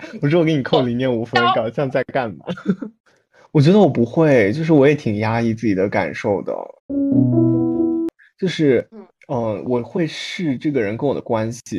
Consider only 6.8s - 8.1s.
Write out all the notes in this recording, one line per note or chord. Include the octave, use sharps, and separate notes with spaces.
C#4
B2
E4
B3
E4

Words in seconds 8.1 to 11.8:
就是嗯，我会视这个人跟我的关系。